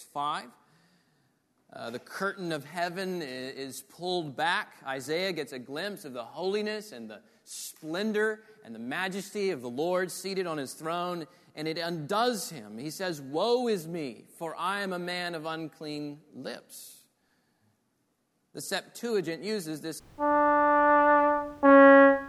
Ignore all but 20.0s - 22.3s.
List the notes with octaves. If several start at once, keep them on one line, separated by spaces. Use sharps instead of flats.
D4
C#4